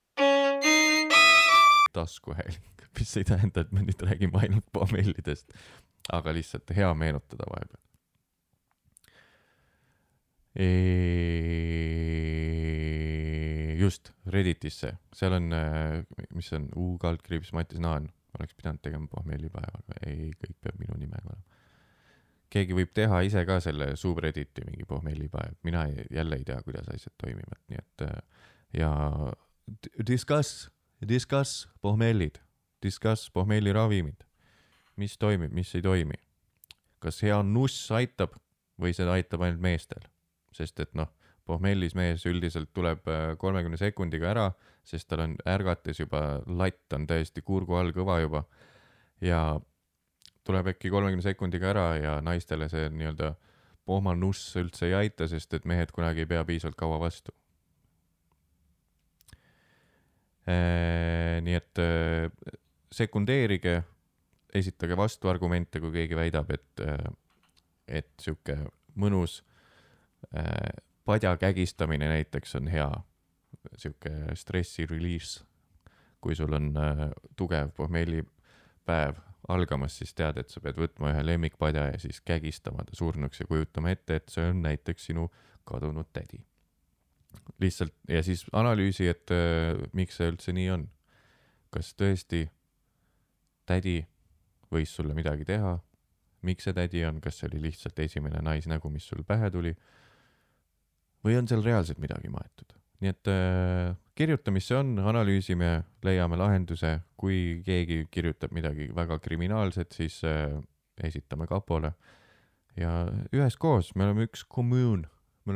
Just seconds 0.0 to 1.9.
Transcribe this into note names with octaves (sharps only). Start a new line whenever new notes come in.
C#4
D#4 C7
E5 D#6
D6